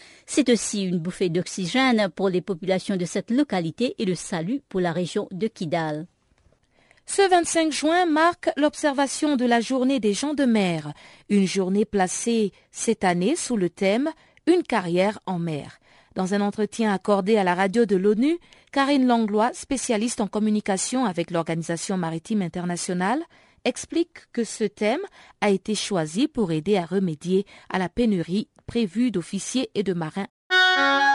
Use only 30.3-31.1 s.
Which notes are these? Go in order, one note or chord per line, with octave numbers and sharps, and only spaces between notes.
F#4
C#4
G#5